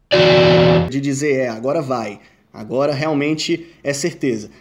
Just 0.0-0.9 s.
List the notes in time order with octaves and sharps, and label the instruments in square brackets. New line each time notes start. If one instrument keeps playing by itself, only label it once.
[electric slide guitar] E2 F#4 D5